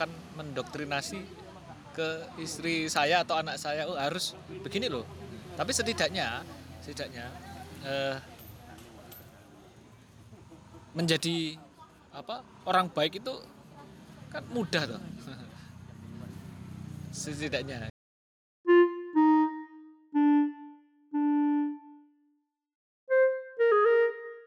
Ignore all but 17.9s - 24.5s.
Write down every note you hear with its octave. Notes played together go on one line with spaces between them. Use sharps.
F4
D#4
D4
D4
C5
A#4
G#4
A#4